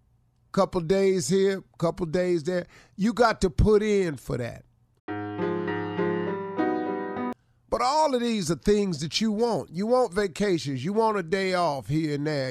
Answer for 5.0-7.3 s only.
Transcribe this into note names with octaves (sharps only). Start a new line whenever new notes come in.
G#2
F3 G#3
G#2
F3 G#3
G3
B3 D#4 F#4
G3
B3